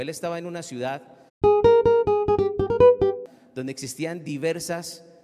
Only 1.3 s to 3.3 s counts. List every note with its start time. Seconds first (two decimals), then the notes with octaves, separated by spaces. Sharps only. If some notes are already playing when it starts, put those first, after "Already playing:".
1.44 G#4
1.64 A#4
1.86 A#4
2.07 G#4
2.28 G#4
2.39 G4
2.59 G4
2.70 A#4
2.80 B4
3.02 G4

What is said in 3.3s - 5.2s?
donde existían diversas